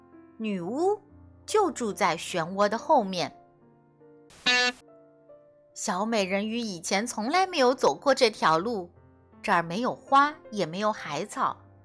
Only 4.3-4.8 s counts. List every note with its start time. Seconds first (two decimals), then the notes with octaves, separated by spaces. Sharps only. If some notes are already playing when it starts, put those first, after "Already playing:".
4.47 B3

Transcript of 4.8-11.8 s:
小美人鱼以前从来没有走过这条路，这儿没有花，也没有海草，